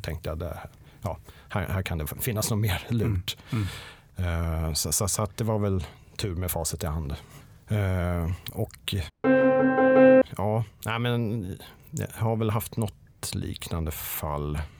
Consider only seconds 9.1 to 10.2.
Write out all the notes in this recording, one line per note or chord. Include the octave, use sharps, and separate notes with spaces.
C4
C4
C4
C4
C4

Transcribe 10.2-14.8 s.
ja, nej men jag har väl haft något liknande fall.